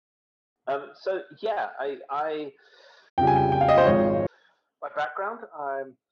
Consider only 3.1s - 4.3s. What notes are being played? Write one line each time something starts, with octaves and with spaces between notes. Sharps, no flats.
F2 C#3 G3 G5
G#5
G5
G5
F5
D#5
C5
G#1 G#2 F3 C#5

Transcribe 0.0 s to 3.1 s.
Um, so, yeah, I, I,